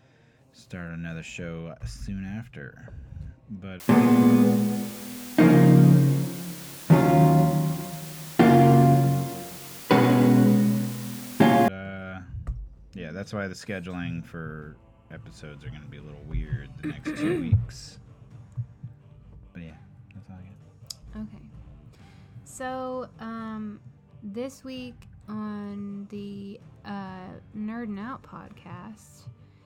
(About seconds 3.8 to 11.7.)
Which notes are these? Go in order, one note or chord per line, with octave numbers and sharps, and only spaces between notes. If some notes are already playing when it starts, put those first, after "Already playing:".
A#2 G#3 B3
C#3 F3 A#3 D#4
D#2 D#3 F#3 C#4 F4
F#2 C#3 F#3 A#3 F4
B2 G#3 C#4 F#4 B4
A#2 G#3 C#4 F4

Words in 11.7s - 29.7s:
uh, yeah, that's why the scheduling for episodes are going to be a little weird the next two weeks. But yeah, that's all I okay so um this week on the uh nerdin out podcast